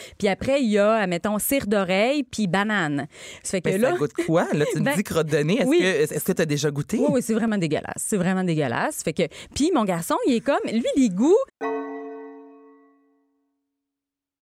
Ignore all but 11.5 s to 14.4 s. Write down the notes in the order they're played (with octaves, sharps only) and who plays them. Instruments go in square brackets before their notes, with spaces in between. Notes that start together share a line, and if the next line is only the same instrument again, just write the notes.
[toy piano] C#4 A4 E5 F5 A#5 C#6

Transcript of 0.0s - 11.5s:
Puis après, il y a, mettons, cire d'oreille, puis banane. Ça fait que Mais là... ça goûte quoi? Là, tu me Ben, dis crotte de nez. Est-ce oui. que est-ce que tu as déjà goûté? Oui, oui, c'est vraiment dégueulasse. C'est vraiment dégueulasse. Fait que, puis mon garçon, il est comme, lui, les goûts,